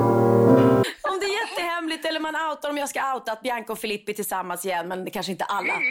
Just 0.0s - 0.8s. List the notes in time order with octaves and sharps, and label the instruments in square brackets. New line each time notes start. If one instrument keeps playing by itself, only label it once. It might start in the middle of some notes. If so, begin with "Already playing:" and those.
Already playing: [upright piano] A#2 G3 A#3 C#4
C3 G3 C4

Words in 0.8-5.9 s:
om det är jättehemligt eller man outar, om jag ska outa att Bianca och Filippi är tillsammans igen, men kanske inte alla